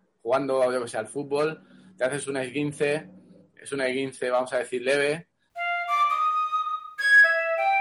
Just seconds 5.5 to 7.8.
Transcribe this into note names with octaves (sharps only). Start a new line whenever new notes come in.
F5
D6
D#6
G#6
E5
G5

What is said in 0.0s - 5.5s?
jugando, yo que sé, al fútbol, te haces un esguince, es un esguince, vamos a decir, leve,